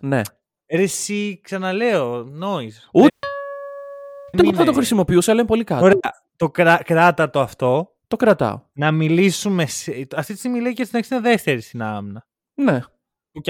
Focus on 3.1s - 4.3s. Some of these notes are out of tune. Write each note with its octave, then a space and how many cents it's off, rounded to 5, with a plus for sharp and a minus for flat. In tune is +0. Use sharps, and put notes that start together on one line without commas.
C#5 +25